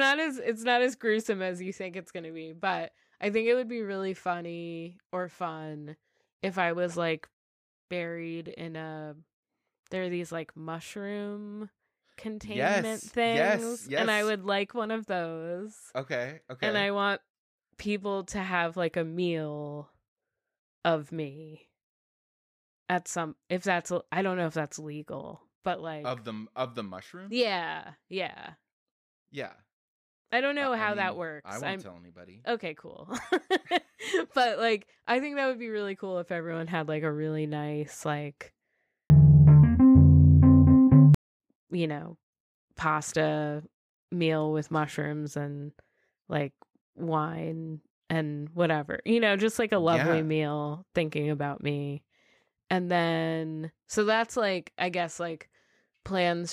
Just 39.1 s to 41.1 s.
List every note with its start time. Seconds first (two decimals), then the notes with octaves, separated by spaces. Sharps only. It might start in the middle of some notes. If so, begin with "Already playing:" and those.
Already playing: E2 D3 E3
39.47 D3
39.63 A#3
39.79 C4
39.95 F2 D3
40.43 C4
40.67 C4
40.92 D3 C4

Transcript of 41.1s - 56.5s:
you know, pasta meal with mushrooms and like wine and whatever. You know, just like a lovely Yeah. meal thinking about me. And then so that's like I guess like plans